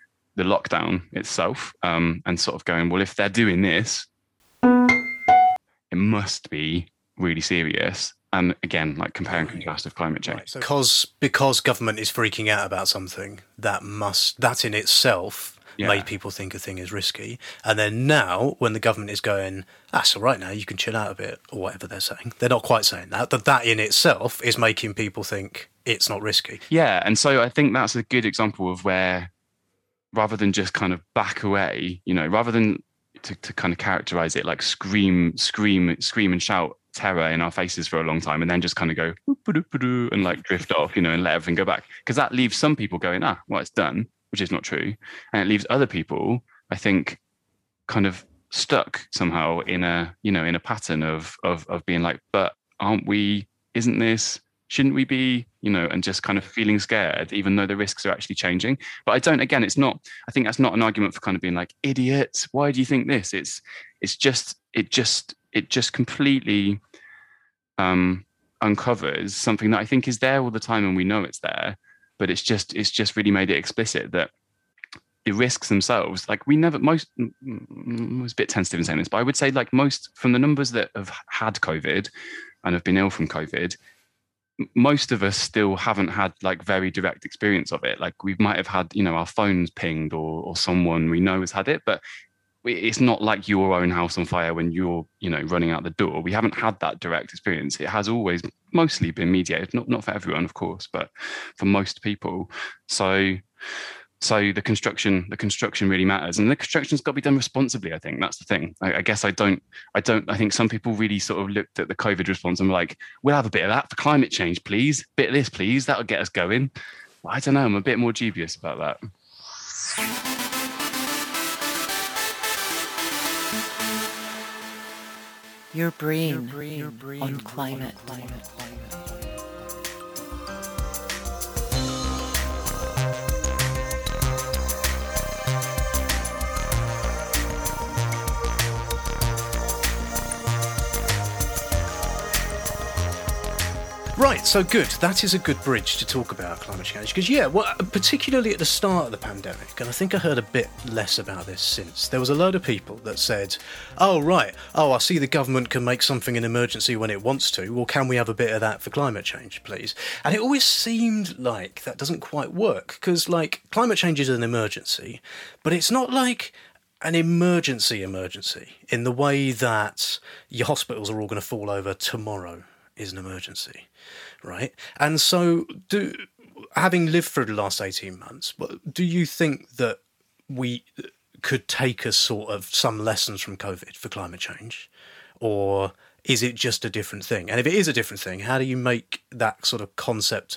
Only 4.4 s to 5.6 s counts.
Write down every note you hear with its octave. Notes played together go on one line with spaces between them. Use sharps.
B3
C7
F#5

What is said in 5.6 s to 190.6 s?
it must be really serious and again like compare and contrast of climate change right. so because because government is freaking out about something that must that in itself yeah. made people think a thing is risky and then now when the government is going that's all right now you can chill out a bit or whatever they're saying they're not quite saying that but that in itself is making people think it's not risky yeah and so i think that's a good example of where rather than just kind of back away you know rather than to, to kind of characterize it like scream scream scream and shout terror in our faces for a long time and then just kind of go and like drift off, you know, and let everything go back. Because that leaves some people going, ah, well, it's done, which is not true. And it leaves other people, I think, kind of stuck somehow in a, you know, in a pattern of of of being like, but aren't we, isn't this, shouldn't we be, you know, and just kind of feeling scared, even though the risks are actually changing. But I don't, again, it's not, I think that's not an argument for kind of being like, idiots, why do you think this? It's it's just, it just it just completely um, uncovers something that I think is there all the time, and we know it's there. But it's just it's just really made it explicit that the risks themselves, like we never most I was a bit tentative in saying this, but I would say like most from the numbers that have had COVID and have been ill from COVID, most of us still haven't had like very direct experience of it. Like we might have had, you know, our phones pinged or or someone we know has had it, but it's not like your own house on fire when you're you know running out the door. We haven't had that direct experience. It has always mostly been mediated not not for everyone of course but for most people. So so the construction the construction really matters. And the construction's got to be done responsibly i think. That's the thing. I, I, guess i don't i don't i think some people really sort of looked at the covid response and were like we'll have a bit of that for climate change please. Bit of this please. That'll get us going. I don't know. I'm a bit more dubious about that. Your brain, your brain, your brain on climate. On climate. Right, so good. That is a good bridge to talk about climate change. Because, yeah, well, uh, particularly at the start of the pandemic, and I think I heard a bit less about this since, there was a load of people that said, oh, right, oh, I see the government can make something an emergency when it wants to. Well, can we have a bit of that for climate change, please? And it always seemed like that doesn't quite work. Because, like, climate change is an emergency, but it's not like an emergency emergency in the way that your hospitals are all going to fall over tomorrow is an emergency, right? And so, do having lived through the last eighteen months, do you think that we could take a sort of some lessons from COVID for climate change, or is it just a different thing? And if it is a different thing, how do you make that sort of concept